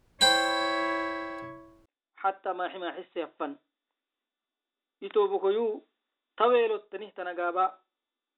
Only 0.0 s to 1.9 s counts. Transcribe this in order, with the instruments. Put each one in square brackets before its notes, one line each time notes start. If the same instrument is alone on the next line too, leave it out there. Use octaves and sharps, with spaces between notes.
[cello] E4 C#5 [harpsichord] C5 G5 B5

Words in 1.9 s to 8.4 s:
حتى ما حما حس يفن يتوبكيو طويلو تنه تنقابا